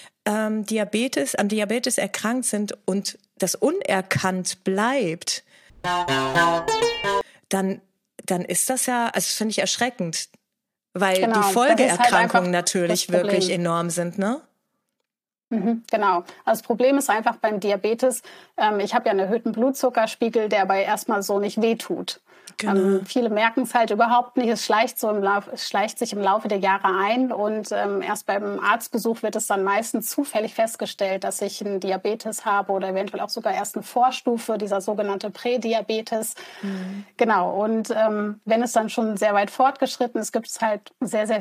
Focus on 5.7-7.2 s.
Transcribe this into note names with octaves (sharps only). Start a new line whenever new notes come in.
F3
C3
E3
A4
A#4
G3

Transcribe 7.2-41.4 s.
dann, dann ist das ja, also das finde ich erschreckend weil genau, die halt Folgeerkrankungen halt natürlich wirklich enorm sind, ne? Mhm, genau. Also das Problem ist einfach beim Diabetes, ähm, ich habe ja einen erhöhten Blutzuckerspiegel, der aber erstmal so nicht wehtut. Genau. Ähm, viele merken es halt überhaupt nicht. Es schleicht, so im Lauf, es schleicht sich im Laufe der Jahre ein und ähm, erst beim Arztbesuch wird es dann meistens zufällig festgestellt, dass ich einen Diabetes habe oder eventuell auch sogar erst eine Vorstufe, dieser sogenannte Prädiabetes. Mhm. Genau. Und ähm, wenn es dann schon sehr weit fortgeschritten ist, gibt es halt sehr, sehr